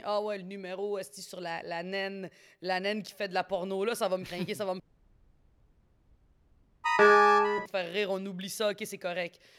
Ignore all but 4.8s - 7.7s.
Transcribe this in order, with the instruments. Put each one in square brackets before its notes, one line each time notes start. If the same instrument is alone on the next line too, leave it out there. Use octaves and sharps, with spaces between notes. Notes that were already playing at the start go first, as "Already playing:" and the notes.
[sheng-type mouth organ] A#5 B5 D#6
[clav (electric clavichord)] G#3 [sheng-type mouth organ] G#5 A5 D6
[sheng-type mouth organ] B5